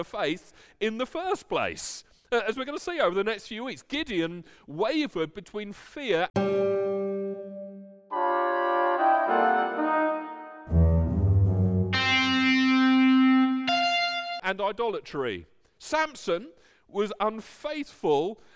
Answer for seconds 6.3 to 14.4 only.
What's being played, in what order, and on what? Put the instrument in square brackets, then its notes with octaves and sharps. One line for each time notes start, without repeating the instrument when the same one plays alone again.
[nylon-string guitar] G3
[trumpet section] D4 F4 G4 C#5 A5 B5
D4 E4 D#5 G5
G3 A#3 C4 F4 A4 F#5
D#4
[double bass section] E2
G2
F#2
[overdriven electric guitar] C4
F5